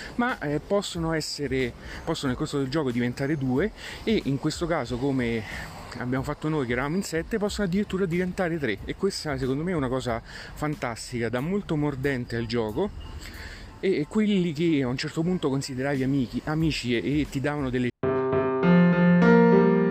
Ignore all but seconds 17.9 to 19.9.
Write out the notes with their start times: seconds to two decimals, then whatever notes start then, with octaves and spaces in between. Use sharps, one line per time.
18.03 C3
18.32 C3
18.63 F3
18.93 F3
19.22 A#3
19.52 G3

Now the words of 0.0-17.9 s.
ma eh, possono essere possono nel corso del gioco diventare due e in questo caso come abbiamo fatto noi che eravamo in sette possono addirittura diventare tre. E questa secondo me è una cosa fantastica, dà molto mordente al gioco e quelli che a un certo punto consideravi amici, amici e, e, ti davano delle